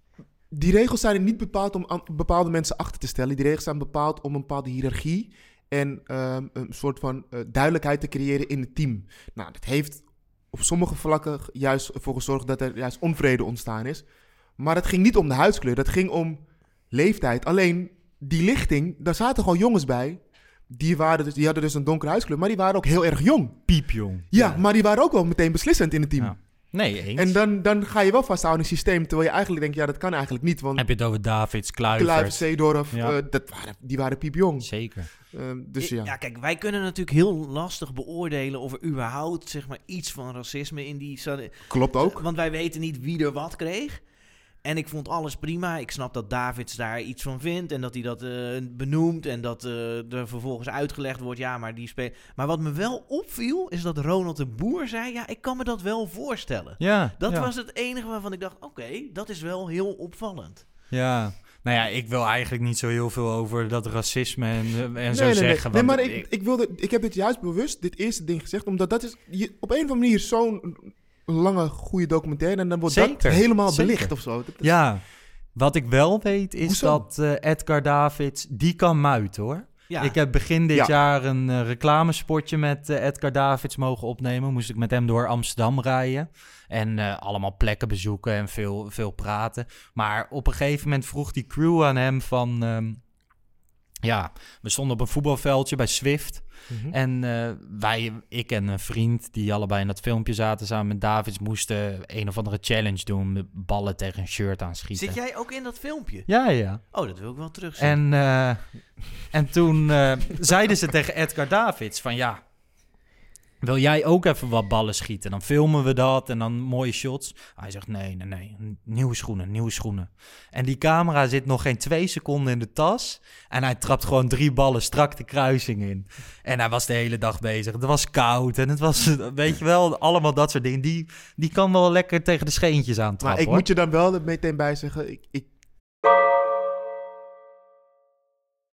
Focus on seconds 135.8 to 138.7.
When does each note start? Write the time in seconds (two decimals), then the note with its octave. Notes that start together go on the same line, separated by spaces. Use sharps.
136.04 A4 C#5 F5 A#5 D6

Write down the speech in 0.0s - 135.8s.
die regels zijn niet bepaald om aan- bepaalde mensen achter te stellen. Die regels zijn bepaald om een bepaalde hiërarchie en ehm, een soort van eh, duidelijkheid te creëren in het team. Nou, dat heeft op sommige vlakken juist ervoor gezorgd dat er juist onvrede ontstaan is. Maar het ging niet om de huidskleur, dat ging om leeftijd. Alleen die lichting, daar zaten gewoon jongens bij. Die, waren dus, die hadden dus een donkere huidskleur, maar die waren ook heel erg jong. piepjong. Ja, maar die waren ook wel meteen beslissend in het team. Ja. Nee, eens. En dan, dan ga je wel vasthouden in een systeem, terwijl je eigenlijk denkt, ja, dat kan eigenlijk niet. Want heb je het over Davids, Kluivert. Kluivert, Seedorf, Ja. eh, dat waren, die waren piepjong. Zeker. Ehm, dus I- ja. kijk, wij kunnen natuurlijk heel lastig beoordelen of er überhaupt zeg maar, iets van racisme in die... klopt ook. Want wij weten niet wie er wat kreeg. En ik vond alles prima. Ik snap dat Davids daar iets van vindt en dat hij dat eh, benoemt en dat eh, er vervolgens uitgelegd wordt, ja, maar die speelt... Maar wat me wel opviel, is dat Ronald de Boer zei, ja, ik kan me dat wel voorstellen. Ja, Dat ja. was het enige waarvan ik dacht, oké, dat is wel heel opvallend. Ja. Nou ja, ik wil eigenlijk niet zo heel veel over dat racisme en, eh, en Nee, zo nee, nee. zeggen. Nee, want maar ik, ik, wilde, ik heb dit juist bewust, dit eerste ding gezegd, omdat dat is je, op een of andere manier zo'n lange, goede documentaire en dan wordt dat helemaal zeker. belicht of zo. Ja, Wat ik wel weet is Hoezo? dat eh, Edgar Davids, die kan muiten hoor. Ja, Ik heb begin dit Ja. jaar een eh, reclamespotje met eh, Edgar Davids mogen opnemen. Moest ik met hem door Amsterdam rijden. En eh, allemaal plekken bezoeken en veel, veel praten. Maar op een gegeven moment vroeg die crew aan hem van... ehm, ja, we stonden op een voetbalveldje bij Swift. Mhm. En eh, wij, ik en een vriend, die allebei in dat filmpje zaten samen met Davids... moesten een of andere challenge doen. Met ballen tegen een shirt aanschieten. Zit jij ook in dat filmpje? Ja, ja. Oh, dat wil ik wel terugzien. En, eh, en toen eh, zeiden ze tegen Edgar Davids van ja, wil jij ook even wat ballen schieten? Dan filmen we dat en dan mooie shots. Hij zegt nee, nee, nee, nieuwe schoenen, nieuwe schoenen. En die camera zit nog geen twee seconden in de tas en hij trapt gewoon drie ballen strak de kruising in. En hij was de hele dag bezig. Het was koud en het was, weet je wel, allemaal dat soort dingen. Die, die kan wel lekker tegen de scheentjes aan Maar trappen ik hoor. moet je dan wel meteen bij zeggen, ik, ik,